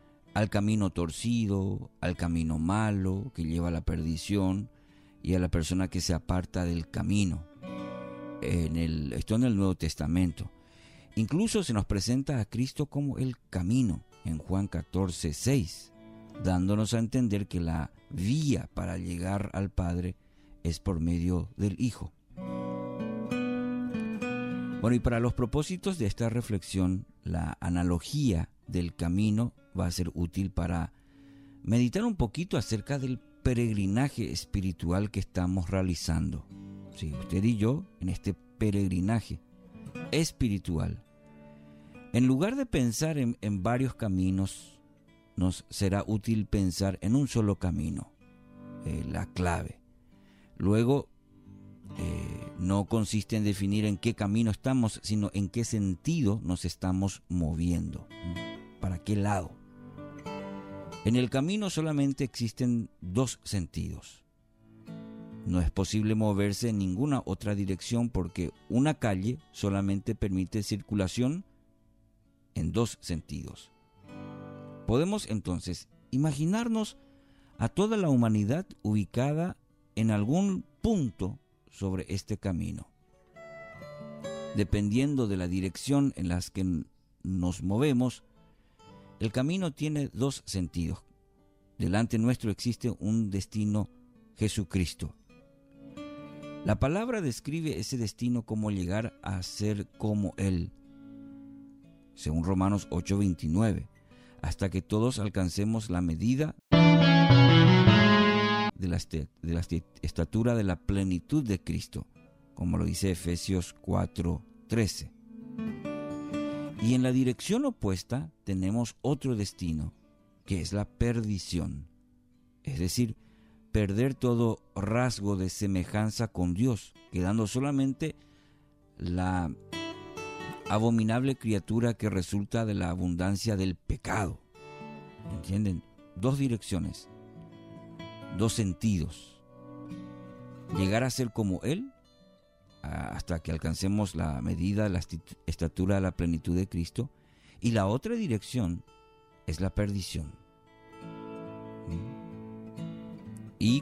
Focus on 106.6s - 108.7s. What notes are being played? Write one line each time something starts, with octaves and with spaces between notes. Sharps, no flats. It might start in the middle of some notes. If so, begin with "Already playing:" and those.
E3 D4
C#4
B2 C#4
E3
F#3
A2 G#3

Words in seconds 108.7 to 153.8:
de la, de la estatura de la plenitud de Cristo, como lo dice Efesios 4:13. Y en la dirección opuesta tenemos otro destino, que es la perdición, es decir, perder todo rasgo de semejanza con Dios, quedando solamente la abominable criatura que resulta de la abundancia del pecado. ¿Entienden? Dos direcciones, dos sentidos. Llegar a ser como Él hasta que alcancemos la medida, la estatura, la plenitud de Cristo. Y la otra dirección es la perdición. Y